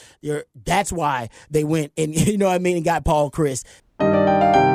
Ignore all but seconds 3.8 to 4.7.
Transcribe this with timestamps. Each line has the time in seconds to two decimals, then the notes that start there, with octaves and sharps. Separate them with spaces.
4.00 G2 D#3 G3 D#5
4.13 D5
4.27 G5
4.41 F5
4.54 C3 D#3 G3 G5